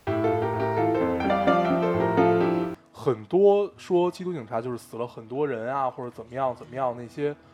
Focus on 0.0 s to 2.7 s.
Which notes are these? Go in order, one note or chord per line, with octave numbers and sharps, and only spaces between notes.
A2 E4 G4
F4 A4
A2
G4 A#4
A2
G4 A#4
E3 F4 A4
A4 C5
F2
G3 G5
D5 F5
F3 D5 F5
E5 G5
F3
A4 C5
A2
G4 A#4
F3 F4 A4
G2 E4 G4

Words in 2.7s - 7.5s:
很多说缉毒警察就是死了很多人啊，或者怎么样怎么样，那些